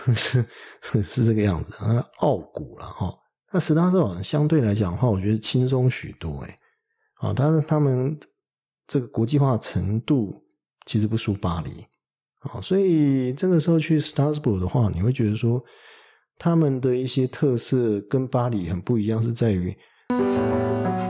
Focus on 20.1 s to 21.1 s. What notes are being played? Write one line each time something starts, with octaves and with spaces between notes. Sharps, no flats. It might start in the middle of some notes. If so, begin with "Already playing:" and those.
Already playing: B3
G3
A2
A2
G3
F#3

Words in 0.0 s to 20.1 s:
是是这个样子啊，傲骨了哈。那史达斯堡相对来讲的话，我觉得轻松许多哎，啊，但是他们这个国际化程度其实不输巴黎。啊，所以这个时候去 Strasbourg 的话，你会觉得说，他们的一些特色跟巴黎很不一样，是在于